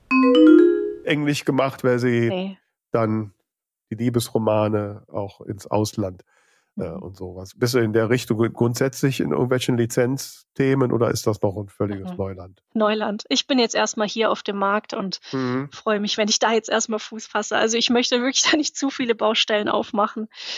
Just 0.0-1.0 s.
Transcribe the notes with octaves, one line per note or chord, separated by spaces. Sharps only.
C4
B4
D#4
F4
G#4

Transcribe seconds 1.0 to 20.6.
Englisch gemacht, weil sie nee. dann die Liebesromane auch ins Ausland äh, und sowas. Bist du in der Richtung grundsätzlich in irgendwelchen Lizenzthemen oder ist das noch ein völliges Mhm. Neuland? Neuland. Ich bin jetzt erstmal hier auf dem Markt und Mhm. freue mich, wenn ich da jetzt erstmal Fuß fasse. Also ich möchte wirklich da nicht zu viele Baustellen aufmachen.